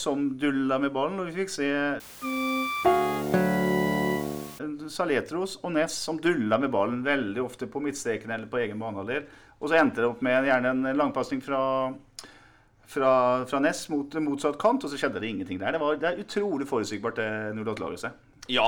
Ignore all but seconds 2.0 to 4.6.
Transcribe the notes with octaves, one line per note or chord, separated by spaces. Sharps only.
C4 D6
D2 F#4 G#4 F5
F#3 B5